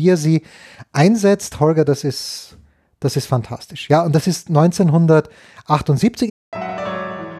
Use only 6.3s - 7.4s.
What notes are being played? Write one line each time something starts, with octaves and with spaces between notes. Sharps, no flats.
G#2 F#3 E5
F#5
E5
D5
G#2 F#3 C#5
E3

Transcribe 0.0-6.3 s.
wie er sie einsetzt, Holger, das ist, das ist fantastisch. Ja, und das ist 1978